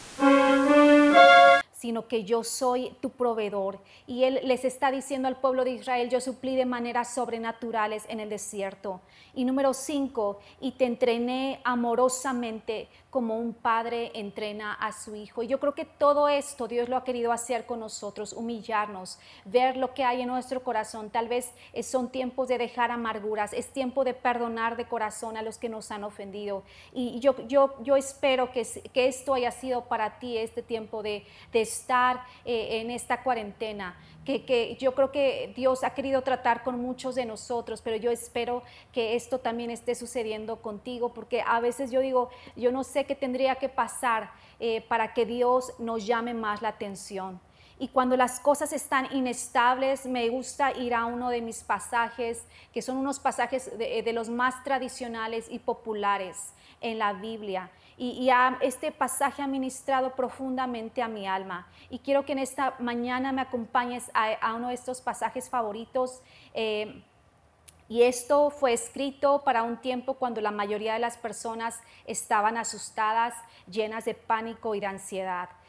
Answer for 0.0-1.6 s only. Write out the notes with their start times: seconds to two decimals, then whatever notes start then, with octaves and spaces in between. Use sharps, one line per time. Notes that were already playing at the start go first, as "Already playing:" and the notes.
0.21 C#4 C5
0.68 D4
1.14 C#5 F5